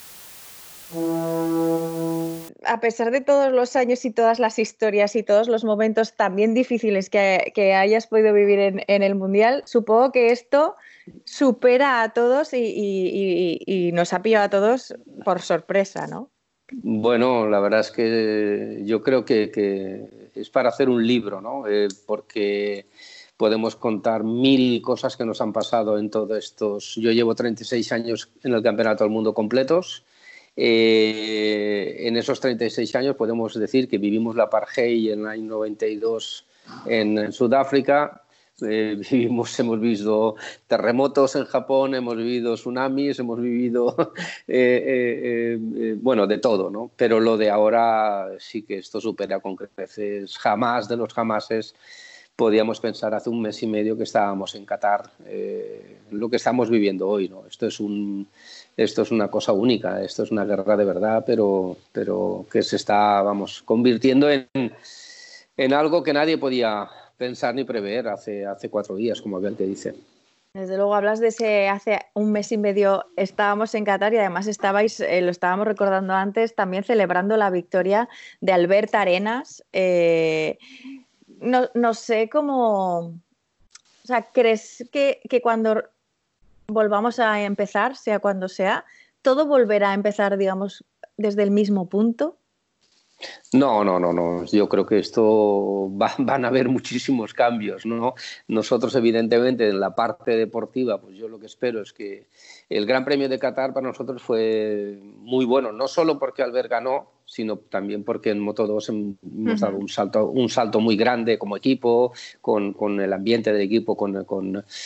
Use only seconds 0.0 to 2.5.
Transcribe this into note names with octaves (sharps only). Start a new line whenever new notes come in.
E3
E3